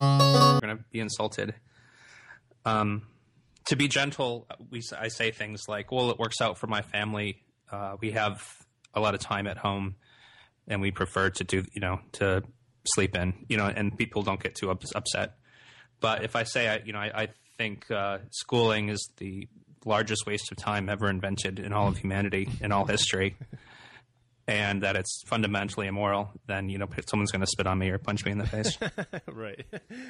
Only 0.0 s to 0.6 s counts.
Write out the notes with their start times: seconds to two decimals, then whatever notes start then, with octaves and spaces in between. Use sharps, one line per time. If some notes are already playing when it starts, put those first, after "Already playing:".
Already playing: C#3
0.20 C#5
0.34 B3
0.41 C#5